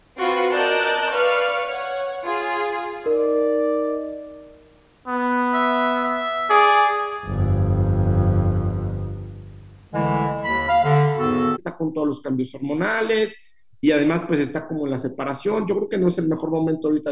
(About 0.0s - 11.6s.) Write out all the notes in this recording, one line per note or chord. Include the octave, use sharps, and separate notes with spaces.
C4 F4 F#4 B4
A#4 D5 D#5 A5 F#6 G6
B4 D5 F5 C#6 F6
C#5 F#5
F4 G#4
D#4 A#4 D5
B3
E5
E5
G#4 D5
G1 F2
C2 D3 E3 G#3 A3 E4
D#2 B5
F5
D3
E2 G#2 D#3 B3 F#4 A4